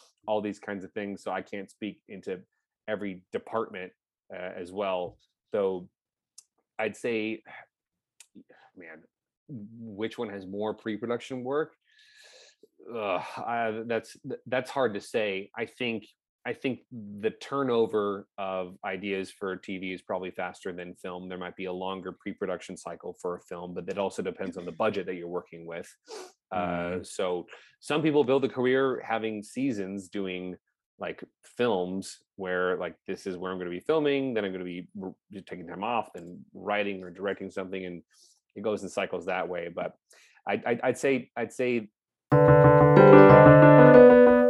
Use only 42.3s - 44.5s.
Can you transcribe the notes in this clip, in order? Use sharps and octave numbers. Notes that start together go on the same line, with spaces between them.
D3 B4 D5
D3
D3
D3
G3 G#4 C5
G4 B4
D4
B4 D5
D3 C5 D#5
D3
D4
B3
B3 B4 D5
B3
B3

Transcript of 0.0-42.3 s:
all these kinds of things so i can't speak into every department uh, as well so i'd say man which one has more pre-production work Ugh, I, that's that's hard to say. I think I think the turnover of ideas for TV is probably faster than film. There might be a longer pre-production cycle for a film, but that also depends on the budget that you're working with. Uh, so some people build a career having seasons doing like films where like this is where I'm going to be filming, then I'm going to be taking time off, then writing or directing something, and it goes in cycles that way. But I, I, I'd say I'd say